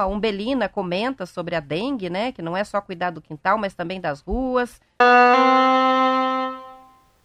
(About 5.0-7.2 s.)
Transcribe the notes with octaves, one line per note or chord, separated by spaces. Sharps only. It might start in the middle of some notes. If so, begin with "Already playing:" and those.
Already playing: B3
C4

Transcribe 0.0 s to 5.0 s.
A Umbelina comenta sobre a dengue, né? Que não é só cuidar do quintal, mas também das ruas